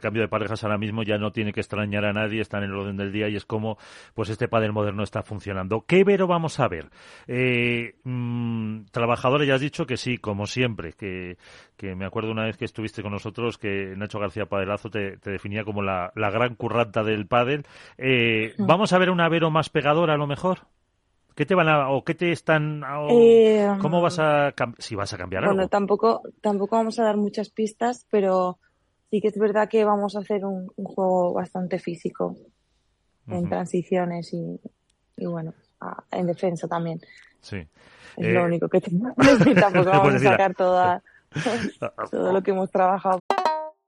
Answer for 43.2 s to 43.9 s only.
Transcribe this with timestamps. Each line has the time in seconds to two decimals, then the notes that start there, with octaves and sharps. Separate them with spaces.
43.30 G4
43.38 F#4
43.45 D#4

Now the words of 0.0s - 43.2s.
cambio de parejas ahora mismo ya no tiene que extrañar a nadie, está en el orden del día y es como, pues este padre moderno está funcionando. ¿Qué vero vamos a ver? Eh, mmm, trabajadores, ya has dicho que sí, como siempre, que, que me acuerdo una vez que estuviste con nosotros que Nacho García Padelazo te, te definía como la, la gran curranta del pádel. Eh. ¿Vamos a ver una vero más pegadora a lo mejor? ¿Qué te van a, o qué te están, o, eh, cómo vas a, si vas a cambiar bueno, algo? tampoco, tampoco vamos a dar muchas pistas, pero sí que es verdad que vamos a hacer un, un juego bastante físico en uh -huh. transiciones y, y bueno, a, en defensa también. Sí. Es eh, lo único que tengo. tampoco vamos a sacar toda, todo lo que hemos trabajado